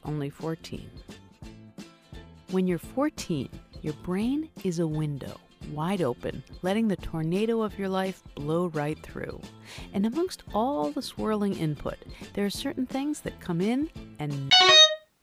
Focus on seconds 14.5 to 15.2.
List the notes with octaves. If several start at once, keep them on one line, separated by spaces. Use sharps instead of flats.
F#5
F#4
D#5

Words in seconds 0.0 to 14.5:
only 14. When you're 14, your brain is a window, wide open, letting the tornado of your life blow right through. And amongst all the swirling input, there are certain things that come in and